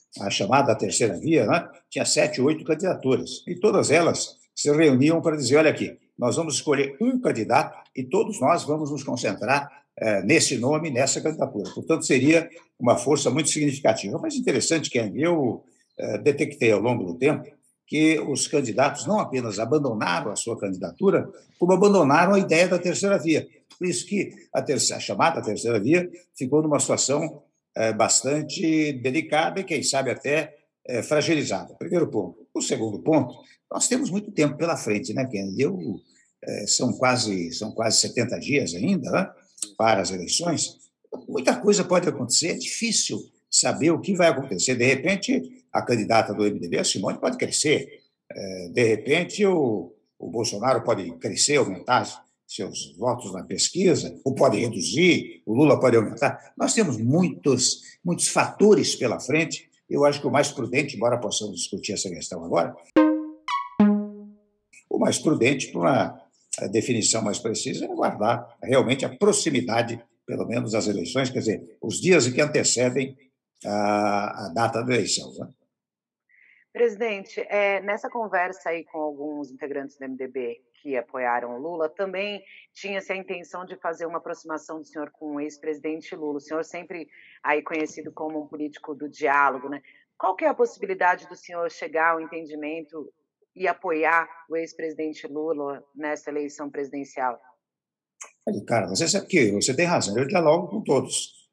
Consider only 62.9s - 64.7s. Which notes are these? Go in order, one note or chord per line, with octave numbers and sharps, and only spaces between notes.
D#4 C5
B5 C#6
G#3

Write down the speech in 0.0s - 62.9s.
a chamada terceira via né, tinha sete, oito candidaturas, e todas elas se reuniam para dizer, olha aqui, nós vamos escolher um candidato e todos nós vamos nos concentrar é, nesse nome, nessa candidatura. Portanto, seria uma força muito significativa. Mas interessante, Ken, eu é, detectei ao longo do tempo que os candidatos não apenas abandonaram a sua candidatura, como abandonaram a ideia da terceira via. Por isso que a, terceira, a chamada terceira via ficou numa situação é, bastante delicada e, quem sabe, até é, fragilizada. Primeiro ponto. O segundo ponto, nós temos muito tempo pela frente, né, Kennedy? Eu, é, são, quase, são quase 70 dias ainda né, para as eleições. Muita coisa pode acontecer, é difícil saber o que vai acontecer. De repente, a candidata do MDB, a Simone, pode crescer. É, de repente, o, o Bolsonaro pode crescer, aumentar seus votos na pesquisa, ou pode reduzir, o Lula pode aumentar. Nós temos muitos, muitos fatores pela frente eu acho que o mais prudente, embora possamos discutir essa questão agora,